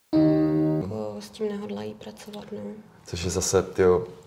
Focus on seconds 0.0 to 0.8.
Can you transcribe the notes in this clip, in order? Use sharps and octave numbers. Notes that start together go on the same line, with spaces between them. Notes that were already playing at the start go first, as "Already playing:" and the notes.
D#2 D#3 D#4